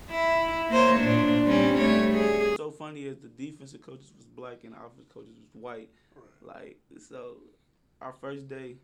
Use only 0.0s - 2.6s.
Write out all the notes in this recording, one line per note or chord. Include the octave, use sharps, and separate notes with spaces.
E4
A#3 C5 C#5
A#2 D4
G3 C4 C#4
G3 A3 C#5
G#4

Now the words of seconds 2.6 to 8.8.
so funny is the defensive coaches was black and the offensive coaches was white. Like, so our first day,